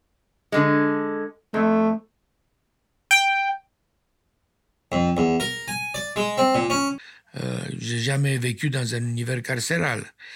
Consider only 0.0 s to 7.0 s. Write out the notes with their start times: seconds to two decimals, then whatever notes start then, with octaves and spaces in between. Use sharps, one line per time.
0.52 D3 G#3
1.54 F2 A3
3.11 G5
4.92 F2
5.17 E2
5.40 A#4
5.68 G#5
5.94 D5
6.16 G#3
6.38 C4
6.55 A#2
6.70 C#4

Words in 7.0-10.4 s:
Euh, j'ai jamais vécu dans un univers carcéral,